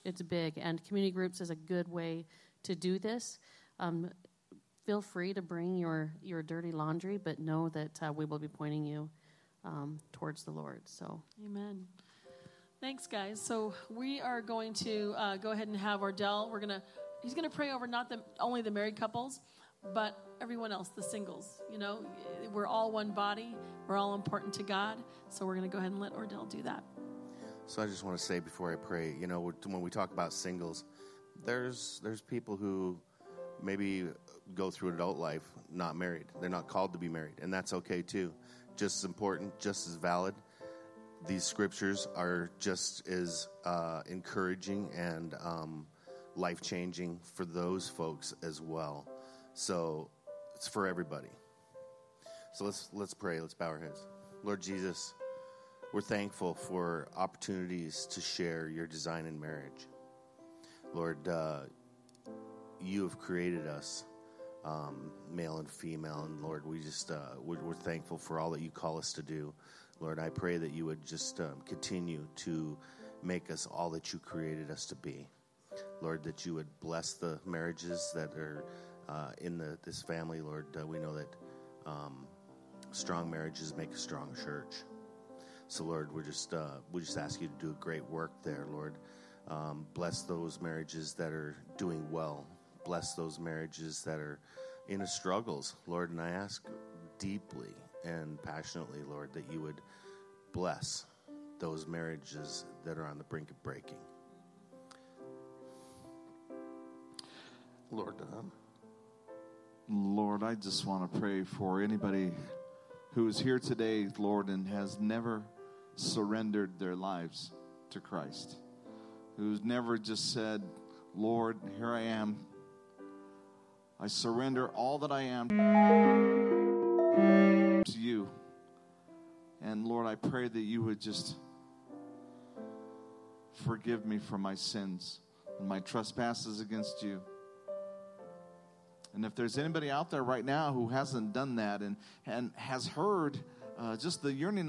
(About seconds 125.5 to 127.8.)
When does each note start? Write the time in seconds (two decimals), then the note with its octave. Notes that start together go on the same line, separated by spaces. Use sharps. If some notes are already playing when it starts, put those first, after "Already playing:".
Already playing: G#3
125.59 E5
125.75 G#5
125.89 A#4
126.05 C4
126.21 A#4
126.36 C4
126.51 F4
126.67 A#4
126.83 F4
126.99 E5
127.14 G3 E4
127.29 C#5
127.45 E4
127.60 C#5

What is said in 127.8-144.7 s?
to you. And Lord, I pray that you would just forgive me for my sins and my trespasses against you. And if there's anybody out there right now who hasn't done that and, and has heard uh, just the yearning